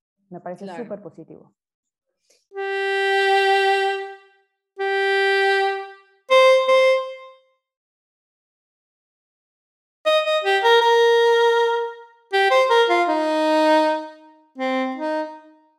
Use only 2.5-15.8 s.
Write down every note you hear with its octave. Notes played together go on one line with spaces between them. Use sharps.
G4
G4
C5
C5
D#5
D#5
G4
A#4
A#4
G4
C5
A#4
F4
D#4
C4
D#4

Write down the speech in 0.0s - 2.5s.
Me parece súper positivo.